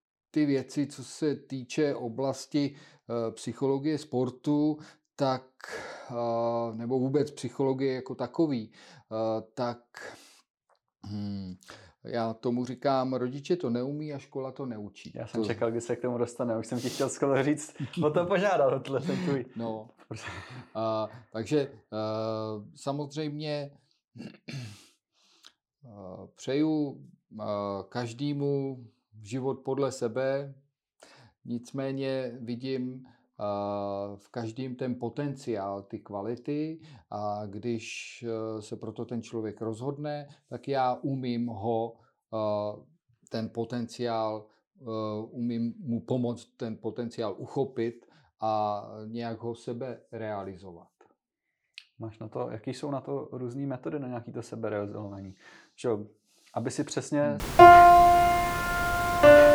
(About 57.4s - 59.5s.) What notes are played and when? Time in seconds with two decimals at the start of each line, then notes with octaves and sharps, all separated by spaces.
57.59 F4
59.23 D4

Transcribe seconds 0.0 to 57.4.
ty věci, co se týče oblasti uh, psychologie sportu, tak, uh, nebo vůbec psychologie jako takový, tak Hmm. Já tomu říkám, rodiče to neumí a škola to neučí. Já jsem to... čekal, kdy se k tomu dostane. Už jsem ti chtěl skoro říct, o to požádat, tohle ten tvůj. No, a, takže a, samozřejmě a, přeju a, každému život podle sebe, nicméně vidím, v každém ten potenciál, ty kvality a když e, se proto ten člověk rozhodne, tak já umím ho e, ten potenciál, e, umím mu pomoct ten potenciál uchopit a nějak ho sebe realizovat. Máš na to, jaký jsou na to různé metody na nějaký to seberealizování? Že aby si přesně hmm.